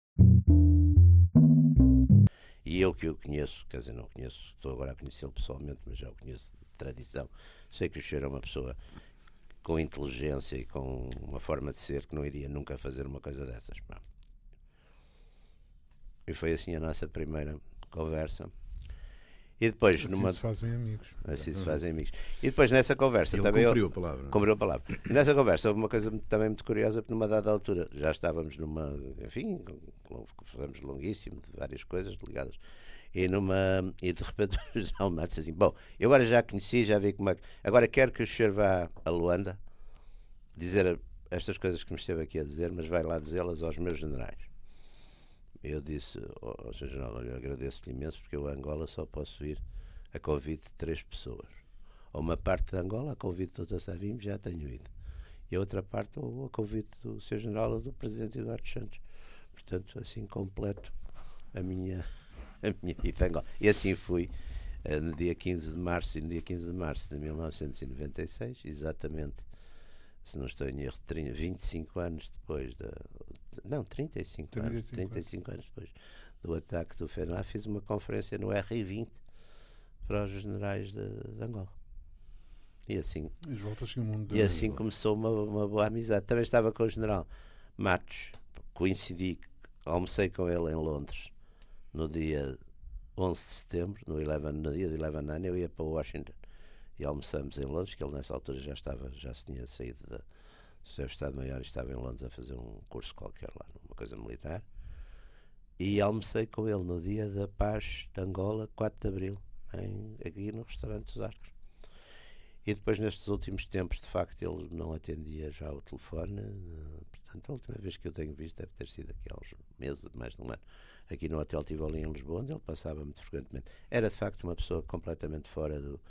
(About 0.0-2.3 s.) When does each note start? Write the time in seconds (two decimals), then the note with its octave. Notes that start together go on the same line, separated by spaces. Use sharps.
0.19 F2 A#2 F#3
0.47 E2 D4
0.96 F2
1.35 D#3 A#3 B3
1.76 B1 C4
2.09 G#2 C#3 G3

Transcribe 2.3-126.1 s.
E eu que o conheço, quer dizer, não conheço, estou agora a conhecê-lo pessoalmente, mas já o conheço de tradição, sei que o senhor é uma pessoa com inteligência e com uma forma de ser que não iria nunca fazer uma coisa dessas. E foi assim a nossa primeira conversa. E depois assim numa... se fazem amigos. Assim se fazem amigos. E depois nessa conversa Ele também. Cumpriu eu... a palavra. Cumpriu a palavra. Nessa conversa houve uma coisa também muito curiosa, porque numa dada altura já estávamos numa. Enfim, falamos longuíssimo de várias coisas ligadas. E, numa, e de repente o General Matos assim: Bom, eu agora já conheci, já vi como é que. Agora quero que o senhor vá a Luanda dizer estas coisas que me esteve aqui a dizer, mas vai lá dizê-las aos meus generais. Eu disse ao Sr. General, eu agradeço-lhe imenso porque eu a Angola só posso ir a convite de três pessoas. Ou uma parte de Angola, a convite do Dr. Savim, já tenho ido. E a outra parte, a convite do Sr. General ou do Presidente Eduardo Santos. Portanto, assim completo a minha, a minha ida a Angola. E assim fui eh, no dia 15 de março, e no dia 15 de março de 1996, exatamente se não estou em erro, 25 anos depois da. Não, 35, 35 anos. 35 anos depois do ataque do FENLA, fiz uma conferência no R20 para os generais de, de Angola. E assim, e assim começou uma, uma boa amizade. Também estava com o general Matos, coincidi, almocei com ele em Londres no dia 11 de setembro, no, 11, no dia de 11 ano, eu ia para Washington e almoçamos em Londres, que ele nessa altura já estava, já se tinha saído da, do seu Estado-Maior e estava em Londres a fazer um curso qualquer lá, uma coisa militar. E almocei com ele no dia da paz de Angola, 4 de Abril, em, aqui no restaurante dos Arcos. E depois, nestes últimos tempos, de facto, ele não atendia já o telefone. Portanto, a última vez que eu tenho visto deve ter sido aqui há uns meses, mais de um ano, aqui no Hotel Tivoli em Lisboa, onde ele passava muito frequentemente. Era, de facto, uma pessoa completamente fora do,